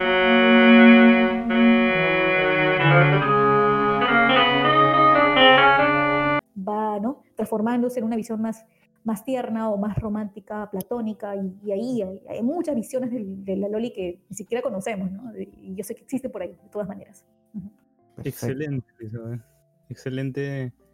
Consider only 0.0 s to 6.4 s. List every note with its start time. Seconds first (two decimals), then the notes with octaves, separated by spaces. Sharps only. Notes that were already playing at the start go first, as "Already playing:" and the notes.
Already playing: F#3 A#3
1.50 F#3 A#3
1.93 E3
2.35 D#3
2.79 D3 E3
2.90 F3
3.00 F#3
3.11 G3
3.21 C#3 G#3
4.01 B3
4.08 A#3
4.29 C4
4.36 B3
4.64 D#4
4.93 D#4
5.15 D4
5.36 C4
5.58 C#4
5.79 C#3 D4